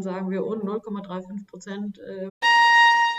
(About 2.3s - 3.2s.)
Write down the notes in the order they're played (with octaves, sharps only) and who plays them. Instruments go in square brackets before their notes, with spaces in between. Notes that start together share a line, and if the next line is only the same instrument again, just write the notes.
[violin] A#5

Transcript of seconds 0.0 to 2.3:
sagen wir, oh, 0,35 Prozent äh,